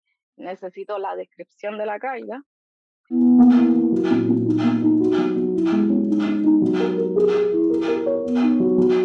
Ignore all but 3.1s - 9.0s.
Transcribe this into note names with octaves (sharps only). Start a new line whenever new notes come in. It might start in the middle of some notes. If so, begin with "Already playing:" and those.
Already playing: B3 E4
B3
A#3
E3
E3
F#3
A#2
A#2
D#4
A#3
D#4
F#4
F#3
F#3
E4
G#3
C#4
D#4
D#4
D#4
F#3
A#4
A#4
G#4
G#4
E4
A#4
A#4
C#5
B3
D#4
F#3
F#3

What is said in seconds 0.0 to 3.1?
necesito la descripción de la carga